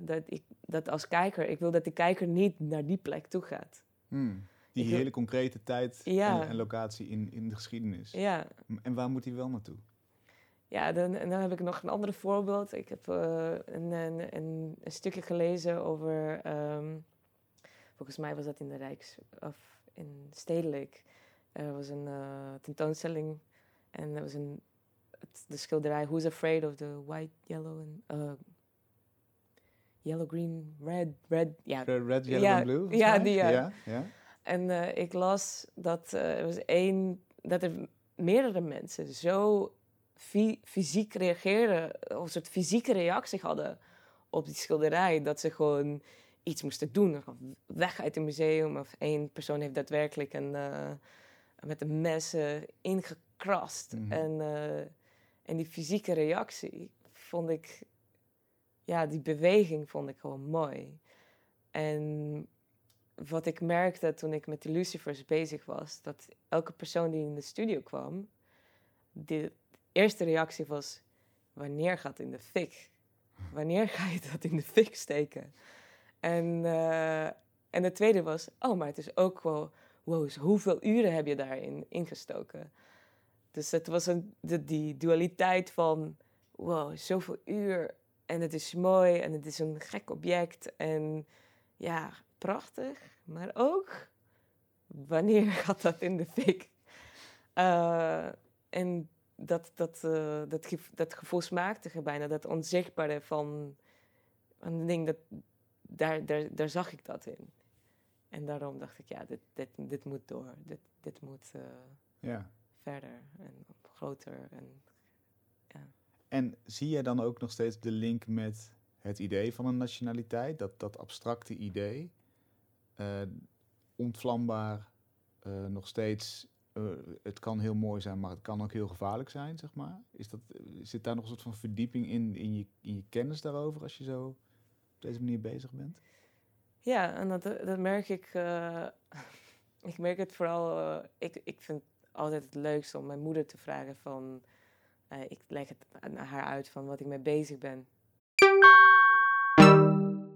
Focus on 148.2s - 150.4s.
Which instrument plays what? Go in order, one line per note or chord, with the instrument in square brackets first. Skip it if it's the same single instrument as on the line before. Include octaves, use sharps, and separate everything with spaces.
[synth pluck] G4 D7
[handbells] C#6 G6
[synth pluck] D#3 G3 E6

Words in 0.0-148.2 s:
Dat, ik, dat als kijker, ik wil dat de kijker niet naar die plek toe gaat. Hmm. Die hele concrete tijd en, en, locatie in, in de geschiedenis. Ja. En waar moet hij wel naartoe? Ja, dan, dan heb ik nog een ander voorbeeld. Ik heb uh, een, een, een, stukje gelezen over. Um, volgens mij was dat in de Rijks. of in Stedelijk. Er was een uh, tentoonstelling. En er was een. Het, de schilderij Who's Afraid of the White, Yellow and. Uh, yellow, Green, Red, Red. Ja. Red, Yellow and Blue? Ja, die. ja. ja. En ik las dat er was één. dat er meerdere mensen zo fysiek reageerden, of een soort fysieke reactie hadden op die schilderij. Dat ze gewoon iets moesten doen. Weg uit het museum. Of één persoon heeft daadwerkelijk een, uh, met een mes uh, ingekrast. Mhm. en, uh, en die fysieke reactie vond ik... Ja, die beweging vond ik gewoon mooi. En wat ik merkte toen ik met de Lucifers bezig was... dat elke persoon die in de studio kwam... Die, eerste reactie was: wanneer gaat in de fik? Wanneer ga je dat in de fik steken? En, uh, en de tweede was: oh, maar het is ook wel, wow, hoeveel uren heb je daarin ingestoken? Dus het was een, die dualiteit van: wow, zoveel uur en het is mooi en het is een gek object en ja, prachtig, maar ook wanneer gaat dat in de fik? Uh, en dat, dat, uh, dat, dat gevoelsmaaktige bijna, dat onzichtbare van een ding, dat, daar, daar, daar zag ik dat in. En daarom dacht ik, ja, dit, dit, dit moet door. Dit, dit moet uh, ja. verder en groter. En, ja. en zie jij dan ook nog steeds de link met het idee van een nationaliteit? Dat, dat abstracte idee, uh, ontvlambaar, nog steeds het kan heel mooi zijn, maar het kan ook heel gevaarlijk zijn, zeg maar. Is dat, zit daar nog een soort van verdieping in, in, je, in je kennis daarover als je zo op deze manier bezig bent? Ja, en dat, dat merk ik. Uh, ik merk het vooral. Uh, ik, ik vind altijd het leukste om mijn moeder te vragen van. ik leg het naar haar uit van wat ik mee bezig ben.